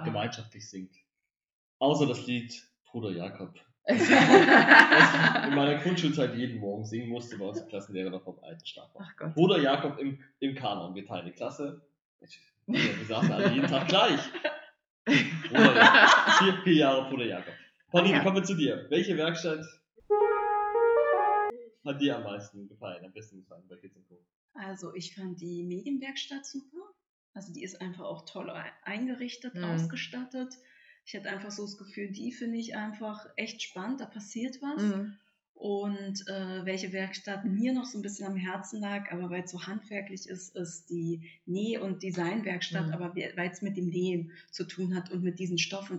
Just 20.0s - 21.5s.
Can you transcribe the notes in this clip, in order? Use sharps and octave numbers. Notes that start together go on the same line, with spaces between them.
G#4
A#4
G#4
A#4
D5
F#4
G#4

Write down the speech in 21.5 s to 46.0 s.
hat dir am meisten gefallen, am besten gefallen bei Kids Co? Also ich fand die Medienwerkstatt super. Also die ist einfach auch toll ei- eingerichtet, Mhm. ausgestattet. Ich hatte einfach so das Gefühl, die finde ich einfach echt spannend, da passiert was. Mhm. Und äh, welche Werkstatt mir noch so ein bisschen am Herzen lag, aber weil es so handwerklich ist, ist die Näh- und Designwerkstatt, Mhm. aber weil es mit dem Nähen zu tun hat und mit diesen Stoffen.